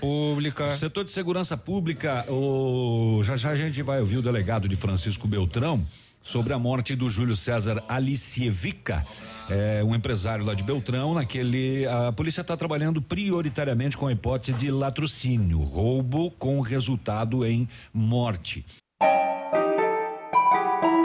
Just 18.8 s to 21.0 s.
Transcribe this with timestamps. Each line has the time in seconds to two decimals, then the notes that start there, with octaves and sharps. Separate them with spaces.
19.01 C#4 D#5 G5 A5
19.53 D#4 G4 D#5
19.78 A4 G5
20.33 G5 B5
20.51 G4 G#4 F#5
20.82 E4 A#5